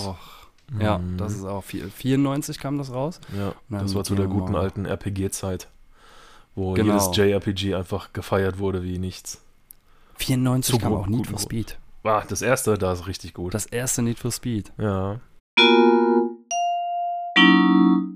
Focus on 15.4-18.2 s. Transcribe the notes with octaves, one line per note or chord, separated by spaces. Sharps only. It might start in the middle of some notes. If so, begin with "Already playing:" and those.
A#3 B3 F4 F#4 A#4 G#5
F5
F#3 A#3 C#4 D#4 E4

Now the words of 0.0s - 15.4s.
auch. Ja, Mhm. das ist auch viel. 94 kam das raus. Ja, das war zu der guten alten RPG-Zeit, wo Genau. jedes JRPG einfach gefeiert wurde wie nichts. 94 Zu kam gut- auch Need for. Speed. Ah, das erste, da ist richtig gut. Das erste Need for Speed. ja,